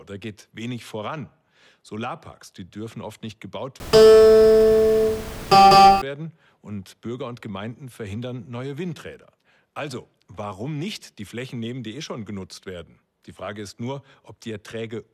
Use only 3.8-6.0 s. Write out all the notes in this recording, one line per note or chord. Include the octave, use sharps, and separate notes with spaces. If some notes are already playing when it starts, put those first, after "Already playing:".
A3
G3
G3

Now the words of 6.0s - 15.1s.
werden und Bürger und Gemeinden verhindern neue Windräder. Also, warum nicht die Flächen nehmen, die eh schon genutzt werden? Die Frage ist nur, ob die Erträge